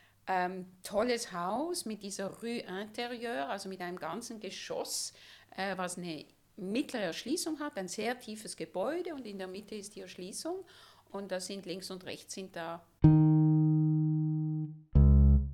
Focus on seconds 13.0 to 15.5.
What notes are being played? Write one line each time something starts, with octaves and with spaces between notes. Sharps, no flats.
D#3
C#2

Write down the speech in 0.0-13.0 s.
Ähm, tolles Haus mit dieser Rue Intérieure, also mit einem ganzen Geschoss, äh, was eine mittlere Erschließung hat, ein sehr tiefes Gebäude und in der Mitte ist die Erschließung. Und da sind links und rechts sind da